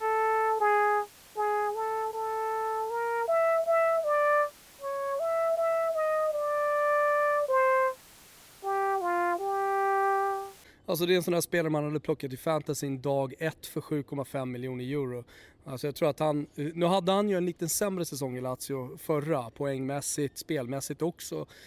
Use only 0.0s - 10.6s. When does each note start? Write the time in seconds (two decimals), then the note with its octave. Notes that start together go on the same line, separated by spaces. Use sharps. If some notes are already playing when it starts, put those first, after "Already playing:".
Already playing: A4
0.60 G#4
1.37 G#4
1.75 A4
2.13 A4
2.90 A#4
3.28 E5
3.66 E5
4.04 D5
4.81 C#5
5.20 E5
5.57 E5
5.95 D#5
6.33 D5
7.48 C5
8.63 G4
9.01 F4
9.39 G4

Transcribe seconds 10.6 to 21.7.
Alltså det är en sån där spelare man hade plockat i fantasyn dag ett för 7,5 miljoner euro. Alltså jag tror att han, nu hade han ju en lite sämre säsong i Lazio förra, poängmässigt, spelmässigt också.